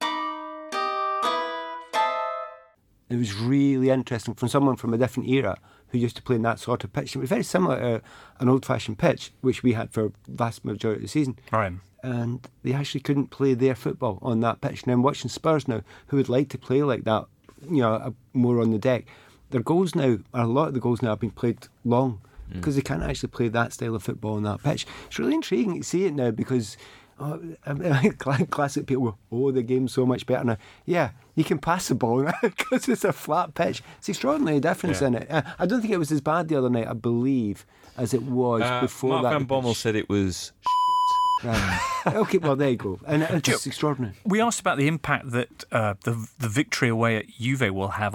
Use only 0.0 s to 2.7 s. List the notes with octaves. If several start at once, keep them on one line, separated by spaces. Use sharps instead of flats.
D#4 B5 D6
G4 D#5
E4 F4 B4 D#6
C5 D#5 E5 A5